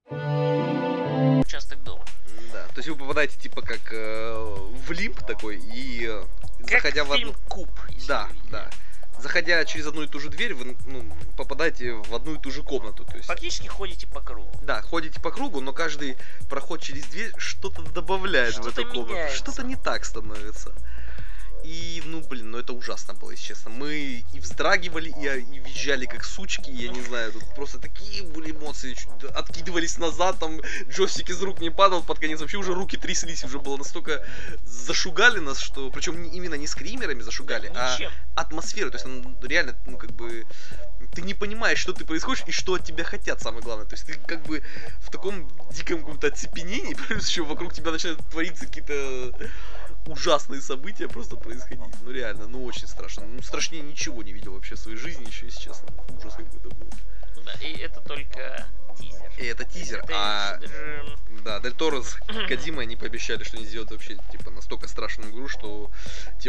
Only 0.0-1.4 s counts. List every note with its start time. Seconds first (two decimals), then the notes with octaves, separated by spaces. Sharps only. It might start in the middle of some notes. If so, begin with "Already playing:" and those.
0.10 D3 B3 D4
0.58 F3 A3 C4
1.05 D3 C4 E4